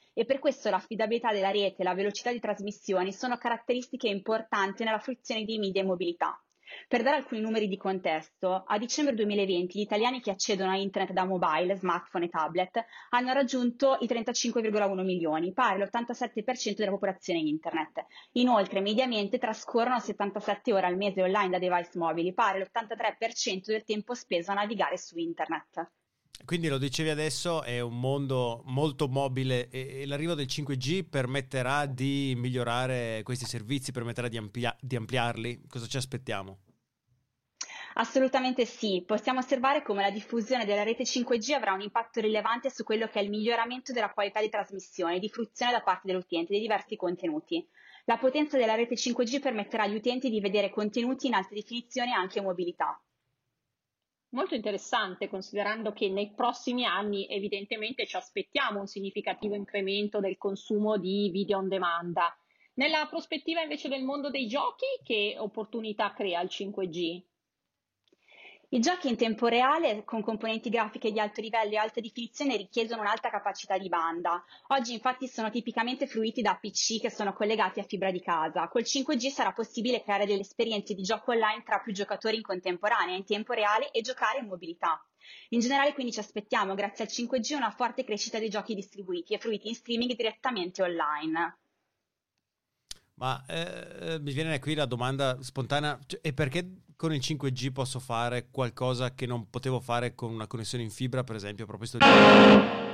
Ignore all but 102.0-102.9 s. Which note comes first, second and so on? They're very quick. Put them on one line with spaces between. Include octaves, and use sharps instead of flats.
C#4 A#3 C4 G#3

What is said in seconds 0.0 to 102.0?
e per questo l'affidabilità della rete e la velocità di trasmissione sono caratteristiche importanti nella fruizione di media e mobilità. Per dare alcuni numeri di contesto, a dicembre 2020 gli italiani che accedono a internet da mobile, smartphone e tablet hanno raggiunto i 35,1 milioni, pari all'87% della popolazione internet. Inoltre, mediamente trascorrono 77 ore al mese online da device mobili, pari all'83% del tempo speso a navigare su internet. Quindi lo dicevi adesso, è un mondo molto mobile e, l'arrivo del 5G permetterà di migliorare questi servizi, permetterà di, amplia- di ampliarli? Cosa ci aspettiamo? Assolutamente sì, possiamo osservare come la diffusione della rete 5G avrà un impatto rilevante su quello che è il miglioramento della qualità di trasmissione e di fruizione da parte dell'utente dei diversi contenuti. La potenza della rete 5G permetterà agli utenti di vedere contenuti in alta definizione e anche mobilità. Molto interessante, considerando che nei prossimi anni evidentemente ci aspettiamo un significativo incremento del consumo di video on demand. Nella prospettiva invece del mondo dei giochi, che opportunità crea il 5G? I giochi in tempo reale con componenti grafiche di alto livello e alta definizione richiedono un'alta capacità di banda. Oggi infatti sono tipicamente fruiti da PC che sono collegati a fibra di casa. Col 5G sarà possibile creare delle esperienze di gioco online tra più giocatori in contemporanea, in tempo reale e giocare in mobilità. In generale quindi ci aspettiamo grazie al 5G una forte crescita dei giochi distribuiti e fruiti in streaming direttamente online. Ma eh, mi viene qui la domanda spontanea, cioè, e perché con il 5G posso fare qualcosa che non potevo fare con una connessione in fibra, per esempio, a proposito